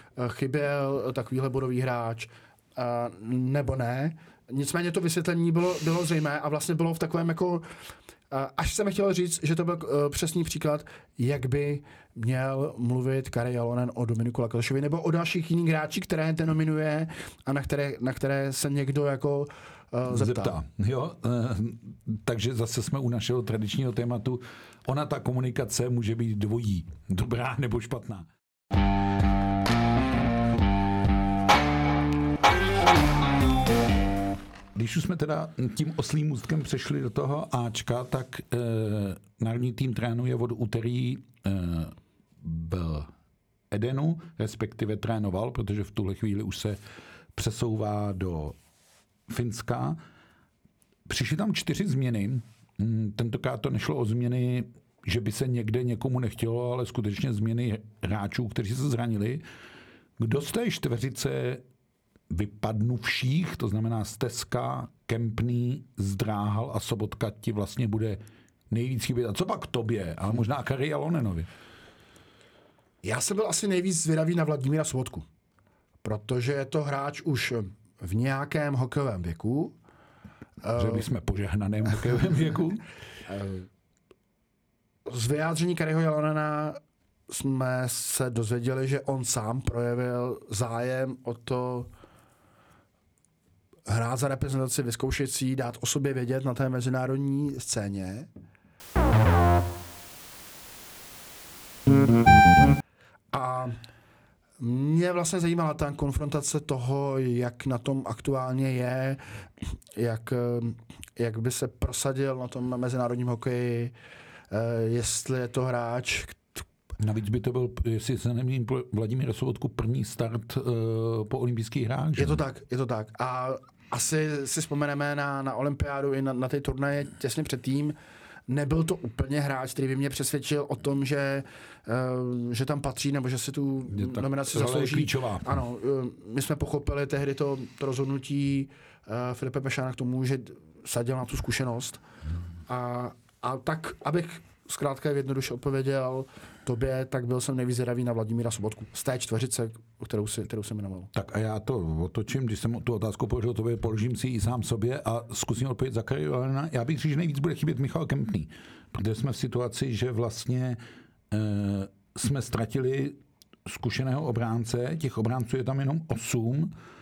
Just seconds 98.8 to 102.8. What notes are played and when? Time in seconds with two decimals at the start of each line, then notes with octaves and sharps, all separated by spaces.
98.96 B1
99.13 A2
99.26 F2
101.87 A2 C#3
102.08 A#2
102.26 D#2 G#2 G5
102.45 F2
102.57 D2 C#3